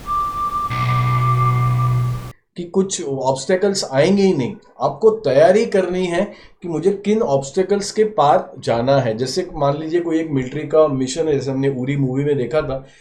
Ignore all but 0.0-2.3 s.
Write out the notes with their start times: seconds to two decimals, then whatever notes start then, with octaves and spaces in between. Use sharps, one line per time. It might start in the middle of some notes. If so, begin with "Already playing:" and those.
0.06 D6
0.70 B1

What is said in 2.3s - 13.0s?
कि कुछ ऑब्स्टेकल्स आएँगे ही नहीं। आपको तैयारी करनी है कि मुझे किन ऑब्स्टेकल्स के पार जाना है। जैसे मान लीजिए कोई एक मिलिट्री का मिशन है जैसे हमने उरी मूवी में देखा था